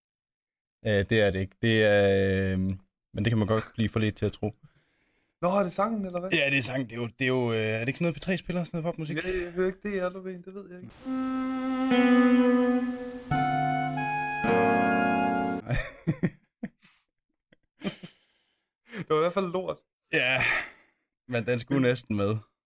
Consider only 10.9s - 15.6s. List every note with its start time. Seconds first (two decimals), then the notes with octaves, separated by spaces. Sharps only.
11.05 C4
11.91 B3
13.31 D3 C4 F4 A4 F#5
13.97 G#5
14.44 F#2 A2 D3 A3 B3 F5 F6